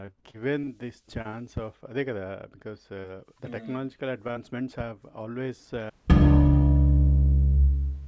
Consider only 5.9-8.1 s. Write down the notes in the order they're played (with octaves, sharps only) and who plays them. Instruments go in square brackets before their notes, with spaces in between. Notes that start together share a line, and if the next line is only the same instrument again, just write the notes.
[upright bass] C#2 D4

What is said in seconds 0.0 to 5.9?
given this chance of అదే కదా because the technological advancements have always